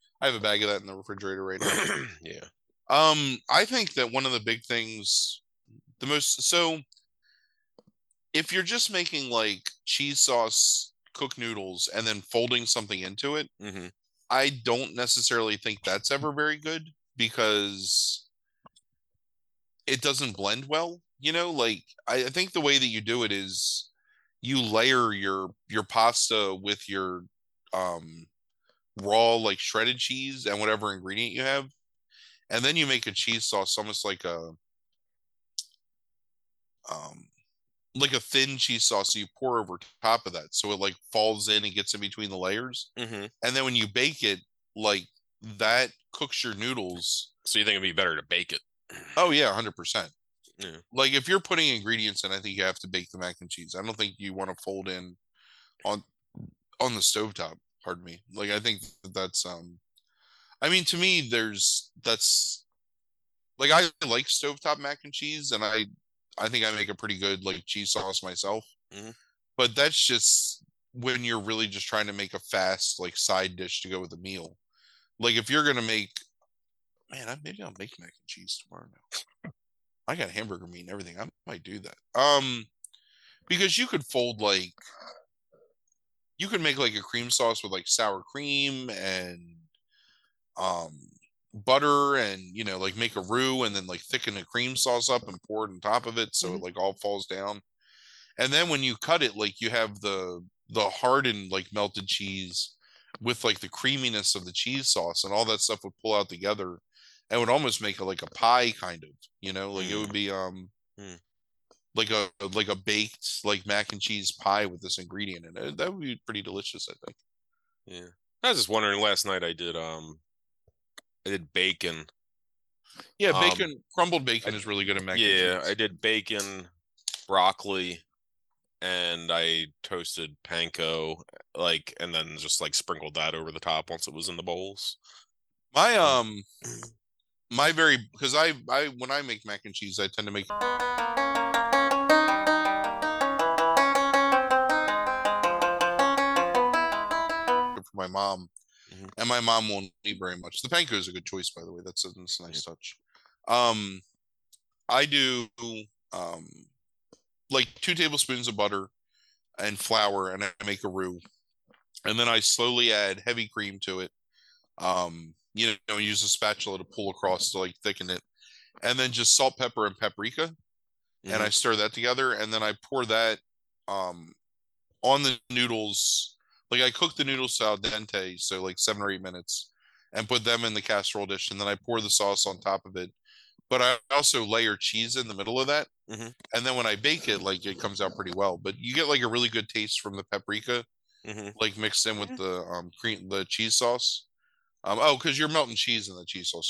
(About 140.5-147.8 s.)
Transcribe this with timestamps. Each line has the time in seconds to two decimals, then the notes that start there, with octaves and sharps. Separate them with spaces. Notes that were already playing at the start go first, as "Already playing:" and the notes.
Already playing: G#3
140.61 B3
140.80 B3
140.98 A#3
141.17 C#4
141.35 A#3
141.54 A#3
141.73 C#4
141.91 C#4
142.10 D#4
142.28 G3
142.47 D#4
142.65 G3
142.84 A#3
143.02 D#4
143.21 C#4
143.39 E3
143.58 E3
143.77 C#4
143.95 C#4
144.14 C#4
144.32 C4
144.51 C4
144.69 D#4
144.88 G#3
145.07 C4
145.25 G#3
145.43 F3
145.62 F3
145.81 F3
145.99 C#4
146.18 C#4
146.36 F3
146.55 B3
146.73 E4
146.92 G#3
147.11 E4
147.29 E4
147.48 B3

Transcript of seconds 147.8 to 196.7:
it for my mom, mm-hmm. and my mom won't eat very much. The panko is a good choice, by the way. That's a, that's a nice yeah. touch. Um, I do um like two tablespoons of butter and flour, and I make a roux, and then I slowly add heavy cream to it. Um, you know, use a spatula to pull across to like thicken it, and then just salt, pepper, and paprika, mm-hmm. and I stir that together, and then I pour that um on the noodles. Like I cook the noodles al dente, so like seven or eight minutes, and put them in the casserole dish, and then I pour the sauce on top of it, but I also layer cheese in the middle of that. Mm-hmm. And then when I bake it, like it comes out pretty well. But you get like a really good taste from the paprika, mm-hmm. like mixed in with the um cream, the cheese sauce. Um, oh, because you're melting cheese in the cheese sauce.